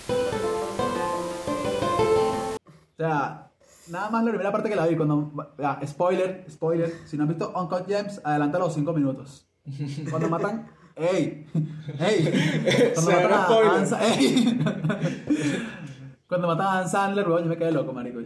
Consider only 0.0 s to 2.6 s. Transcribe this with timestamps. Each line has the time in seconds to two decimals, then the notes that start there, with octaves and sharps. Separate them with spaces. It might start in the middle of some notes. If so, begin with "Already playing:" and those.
0.09 C4 B4
0.26 G3
0.32 A4
0.43 F4
0.62 G3
0.79 B3 C5
0.95 F3
1.13 E4
1.31 F3
1.47 D4 C5
1.65 G3 B4
1.82 F4 C5
1.99 G3 A4
2.16 A3 C4
2.33 F3 C4